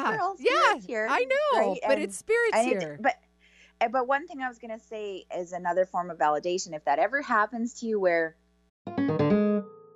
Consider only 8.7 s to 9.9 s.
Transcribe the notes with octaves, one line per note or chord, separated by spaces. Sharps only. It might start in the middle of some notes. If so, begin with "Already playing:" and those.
F4
C#4
D#3
D3
G#3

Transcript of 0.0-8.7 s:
squirrel yeah. here I know, right? but And- it's spirits and it- here. but uh, but one thing I was gonna say is another form of validation. If that ever happens to you, where